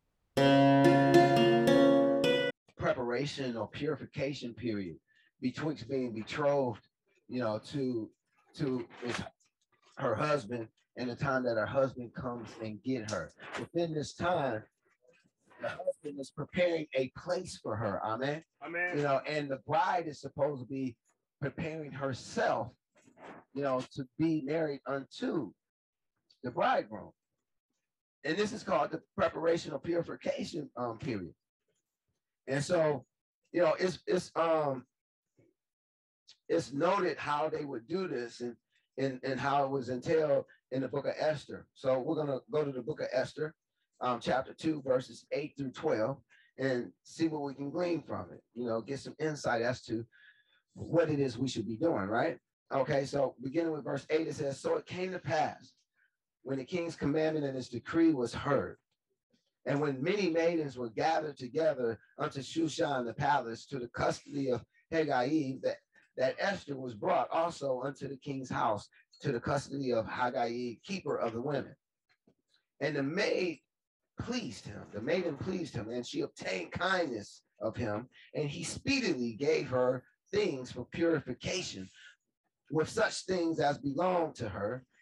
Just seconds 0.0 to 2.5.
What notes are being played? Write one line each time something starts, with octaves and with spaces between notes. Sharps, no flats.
C#3
F4
F4
A#3
C#4
B4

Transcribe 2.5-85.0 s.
preparation or purification period betwixt being betrothed, you know, to to his, her husband and the time that her husband comes and get her. Within this time, the husband is preparing a place for her. Amen Amen. you know, and the bride is supposed to be preparing herself, you know, to be married unto the bridegroom. And this is called the preparation or purification um, period. And so, you know, it's it's um it's noted how they would do this and and, and how it was entailed in the book of Esther. So we're gonna go to the book of Esther, um, chapter two, verses eight through twelve and see what we can glean from it. You know, get some insight as to what it is we should be doing, right? Okay, so beginning with verse 8, it says, So it came to pass when the king's commandment and his decree was heard, and when many maidens were gathered together unto Shushan the palace to the custody of Hegai, that, that Esther was brought also unto the king's house to the custody of Hegai, keeper of the women. And the maid pleased him. The maiden pleased him, and she obtained kindness of him, and he speedily gave her things for purification, with such things as belonged to her,